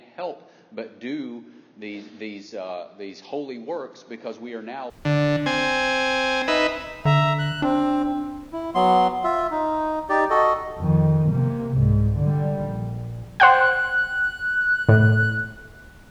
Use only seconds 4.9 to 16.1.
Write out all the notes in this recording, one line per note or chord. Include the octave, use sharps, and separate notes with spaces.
D3
C4 G#5
D#4 B4 E5
D3 E5 A#5
F#6
C4 D4
E4
F#3 B3 C6
F4 E5
D#4
D#4 G4 D5
F#4 A4 D#5
F2 D#3
C3 A#3
C2 G#2
D3 G3
A#1
C5 F#5 G5 F#6
A2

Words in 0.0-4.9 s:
help but do these, these, uh, these holy works because we are now